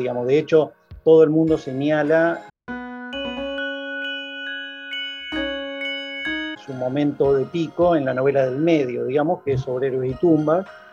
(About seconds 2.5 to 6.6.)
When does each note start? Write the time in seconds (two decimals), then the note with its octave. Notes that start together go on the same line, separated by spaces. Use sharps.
2.68 B3 F#6
3.13 C#4 D#7 F#7
3.25 B3
3.37 C#4
3.58 F#6
4.02 D#7 F#7
4.47 G#6
4.91 C#7 F#7
5.32 D#4
5.36 C#4 G#6
5.81 C#7 F#7
6.25 D#4 G#6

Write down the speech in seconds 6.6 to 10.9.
su momento de pico en la novela del medio, digamos, que es sobre héroes y tumbas,